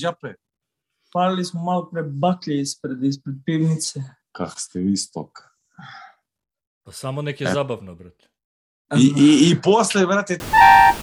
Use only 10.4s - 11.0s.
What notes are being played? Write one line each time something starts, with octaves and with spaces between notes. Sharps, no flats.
G5 A5 A#5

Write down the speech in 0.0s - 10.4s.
Đape? Palili smo malo pre baklje ispred, ispred pivnice. Kako ste vi stoka. Pa samo neke E. zabavno, brate. I, i, I posle, brate,